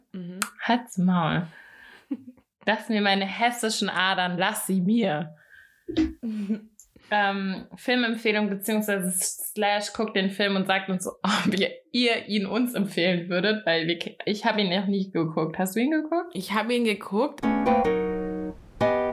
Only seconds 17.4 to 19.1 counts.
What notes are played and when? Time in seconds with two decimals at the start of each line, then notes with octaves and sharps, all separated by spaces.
17.42 A3 B3 C#4 D4 G#4
17.66 A3 A#3 C4 B4 F5 G5
17.84 F#3 D#4 A#4 C#5
18.81 B3 G4 D#5 G#5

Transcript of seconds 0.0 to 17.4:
Mhm. Halt's Maul. Lass mir meine hessischen Adern, lass sie mir. Ähm, Filmempfehlung beziehungsweise slash guckt den Film und sagt uns, ob ihr, ihr ihn uns empfehlen würdet, weil wir, ich habe ihn noch nie geguckt. Hast du ihn geguckt? Ich habe ihn geguckt.